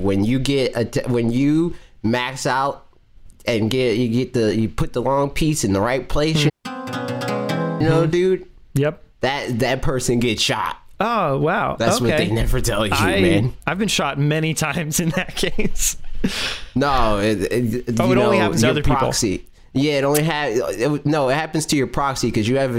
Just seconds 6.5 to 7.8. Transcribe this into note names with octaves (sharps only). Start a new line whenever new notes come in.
B3 C4
B2
B3 C#4
B2
B3 C#4
G#3
E3 C4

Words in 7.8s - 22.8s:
Mm-hmm. know, dude. Yep. That that person gets shot. Oh, wow. That's okay. what they never tell you, I, man. I've been shot many times in that case. No, it, it, Oh, it only know, happens to your other people. proxy. Yeah, it only ha- it, no, it happens to your proxy because you have a